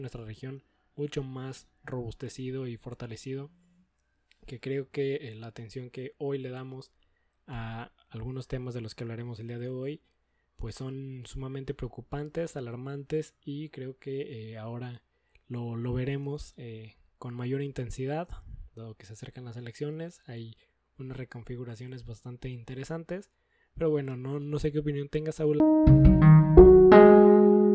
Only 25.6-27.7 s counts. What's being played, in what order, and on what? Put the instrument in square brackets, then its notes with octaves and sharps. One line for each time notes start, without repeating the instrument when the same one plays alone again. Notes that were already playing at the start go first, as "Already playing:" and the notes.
Already playing: [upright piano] D#4
[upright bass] C#3
F#3
D#3
[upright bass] F#3 [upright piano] F#4
[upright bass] G#3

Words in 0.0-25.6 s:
nuestra región mucho más robustecido y fortalecido que creo que la atención que hoy le damos a algunos temas de los que hablaremos el día de hoy, pues son sumamente preocupantes, alarmantes y creo que eh, ahora lo, lo veremos eh, con mayor intensidad, dado que se acercan las elecciones, hay unas reconfiguraciones bastante interesantes, pero bueno, no, no sé qué opinión tenga Saúl